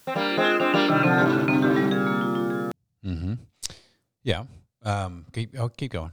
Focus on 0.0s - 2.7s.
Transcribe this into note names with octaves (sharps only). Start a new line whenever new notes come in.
C4
G3 A#3 D4
F4
G#3 C4
F4
G#3 C4 D4
G3 A#3 D4
C3 D#3 G3
D3 F3 C4
G2 G4
G#2
D3
G2 C4
A#2 G4
G#2
G3
A#2 G#4
A#3
F4
F4
G#4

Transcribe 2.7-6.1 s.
Mm-hmm. Yeah. Um, keep, oh, keep going.